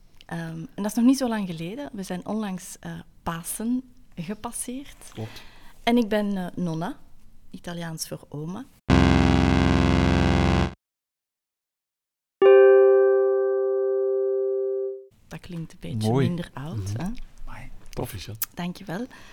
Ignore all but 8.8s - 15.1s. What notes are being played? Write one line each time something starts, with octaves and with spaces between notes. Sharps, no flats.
C2 F2
G4 C5